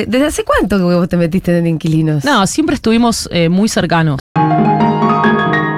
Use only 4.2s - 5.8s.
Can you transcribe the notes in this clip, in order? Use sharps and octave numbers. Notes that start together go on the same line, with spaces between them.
D#3 G#5
F5
G#3
G#5
G#3 A#5
G#3 C#6
D#6
G#3 G#6
G#6
D#3
A#6